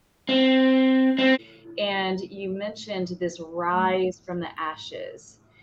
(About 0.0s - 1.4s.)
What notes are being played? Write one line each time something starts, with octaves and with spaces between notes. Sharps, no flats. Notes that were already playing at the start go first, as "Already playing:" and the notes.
C4
C4